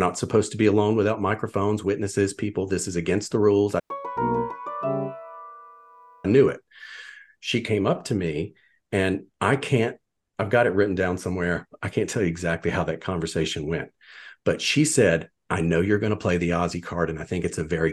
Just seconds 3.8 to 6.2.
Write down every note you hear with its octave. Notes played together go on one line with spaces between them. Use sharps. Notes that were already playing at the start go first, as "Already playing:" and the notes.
C#5
B4
B1 B2 A#3 A#4
B4
B4
D5
C#3 G3 E5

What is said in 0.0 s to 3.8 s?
not supposed to be alone without microphones, witnesses, people. This is against the rules. I